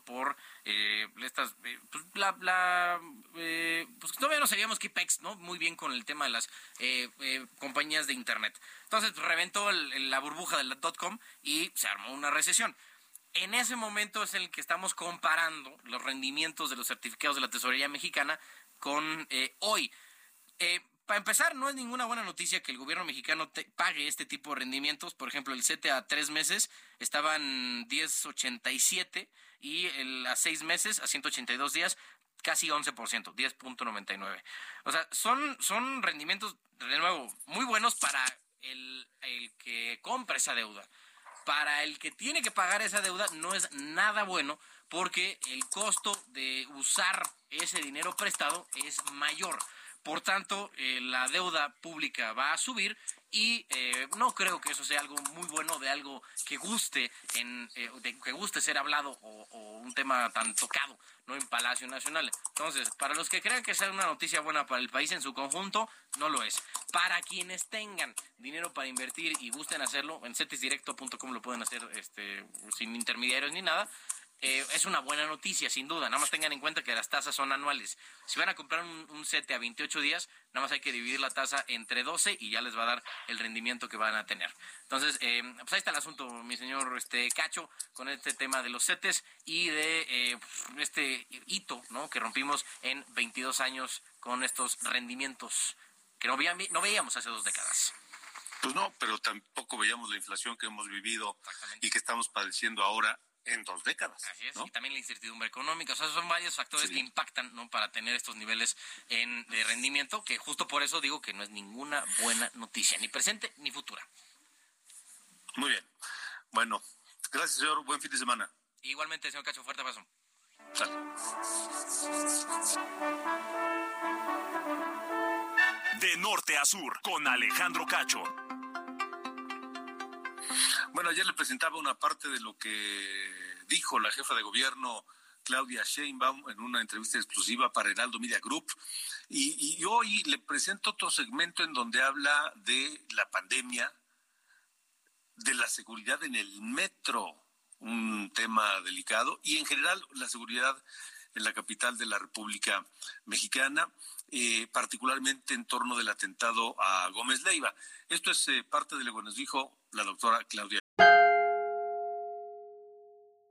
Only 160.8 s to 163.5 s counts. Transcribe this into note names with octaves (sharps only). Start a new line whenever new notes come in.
G#4 F5 G6 C7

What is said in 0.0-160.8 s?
por eh, estas, eh, pues, la, pues todavía no sabíamos que pex, ¿no? Muy bien con el tema de las compañías de Internet. Entonces reventó la burbuja de la dot-com y se armó una recesión. En ese momento es el que estamos comparando los rendimientos de los certificados de la tesorería mexicana con hoy. Eh, para empezar, no es ninguna buena noticia que el gobierno mexicano pague este tipo de rendimientos. Por ejemplo, el CETE a tres meses estaban 10.87 y el a seis meses, a 182 días, casi 11%, 10.99. O sea, son, son rendimientos, de nuevo, muy buenos para el, el que compra esa deuda. Para el que tiene que pagar esa deuda no es nada bueno porque el costo de usar ese dinero prestado es mayor. Por tanto, eh, la deuda pública va a subir y eh, no creo que eso sea algo muy bueno de algo que guste en eh, que guste ser hablado o, un tema tan tocado no en Palacio Nacional. Entonces para los que crean que sea una noticia buena para el país en su conjunto no lo es. Para quienes tengan dinero para invertir y gusten hacerlo en cetisdirecto.com lo pueden hacer este sin intermediarios ni nada eh, es una buena noticia, sin duda. Nada más tengan en cuenta que las tasas son anuales. Si van a comprar un, un a 28 días, nada más hay que dividir la tasa entre 12 y ya les va a dar el rendimiento que van a tener. Entonces, eh, pues ahí está el asunto, mi señor este Cacho, con este tema de los CETES y de eh, este hito ¿no? que rompimos en 22 años con estos rendimientos que no, no veíamos hace dos décadas. Pues no, pero tampoco veíamos la inflación que hemos vivido y que estamos padeciendo ahora en dos décadas. Así es, y también la incertidumbre económica. O sea, son varios factores que impactan ¿no? para tener estos niveles en, de rendimiento, que justo por eso digo que no es ninguna buena noticia, ni presente ni futura. Muy bien. Bueno, gracias, señor. Buen fin de semana. Igualmente, señor Cacho, fuerte abrazo. De norte a sur, con Alejandro Cacho. Bueno, ayer le presentaba una parte de lo que dijo la jefa de gobierno Claudia Sheinbaum en una entrevista exclusiva para Heraldo Media Group. Y, hoy le presento otro segmento en donde habla de la pandemia, de la seguridad en el metro, un tema delicado, y en general la seguridad en la capital de la República Mexicana, eh, particularmente en torno del atentado a Gómez Leiva. Esto es eh, parte de lo que nos dijo la doctora Claudia